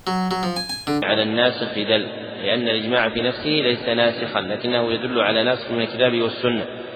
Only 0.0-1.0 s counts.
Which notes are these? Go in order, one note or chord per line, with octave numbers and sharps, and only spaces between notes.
F#3
F#3
F3
G#5
G#5
D3